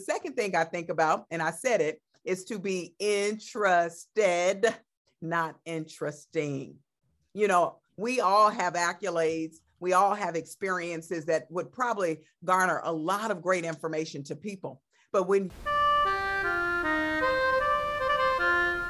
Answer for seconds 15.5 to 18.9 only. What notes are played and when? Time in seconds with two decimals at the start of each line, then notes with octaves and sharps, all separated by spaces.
15.66 D5
16.06 G4
16.44 F4
16.83 D#4
17.21 C5
17.52 C5
17.60 D5
18.00 C5
18.09 D5
18.18 C5
18.39 F4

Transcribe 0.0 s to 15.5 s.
second thing I think about, and I said it, is to be interested, not interesting. You know, we all have accolades we all have experiences that would probably garner a lot of great information to people. But when